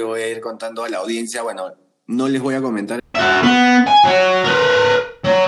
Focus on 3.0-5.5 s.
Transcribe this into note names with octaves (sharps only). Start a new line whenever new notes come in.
F#4 E5
B3
G#5
F#3 C#5
A#4 B4
F#3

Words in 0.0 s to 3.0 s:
voy a ir contando a la audiencia, bueno, no les voy a comentar